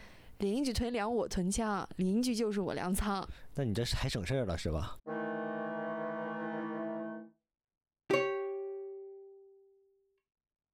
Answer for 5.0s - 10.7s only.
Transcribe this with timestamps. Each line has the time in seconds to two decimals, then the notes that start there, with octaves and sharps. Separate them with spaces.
5.07 D#3 E3 A3
8.11 G4 C#5